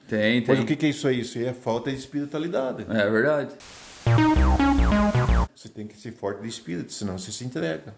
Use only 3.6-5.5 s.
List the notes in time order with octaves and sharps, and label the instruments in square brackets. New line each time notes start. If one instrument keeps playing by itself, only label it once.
[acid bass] A#2
D#4
C2
C#4
A#1
G#3
B2
A#1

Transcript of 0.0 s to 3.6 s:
Tem, Mas tem. o que que é isso aí? Isso aí é falta de espiritualidade. É verdade.